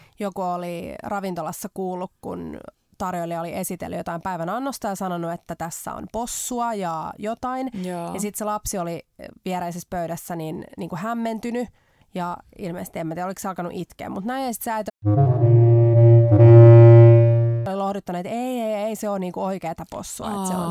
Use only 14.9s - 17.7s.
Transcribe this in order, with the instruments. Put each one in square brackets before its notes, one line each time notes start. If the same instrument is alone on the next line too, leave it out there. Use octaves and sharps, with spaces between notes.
[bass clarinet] G#2
C#3
B2
A#2
A#2
G#2
A#2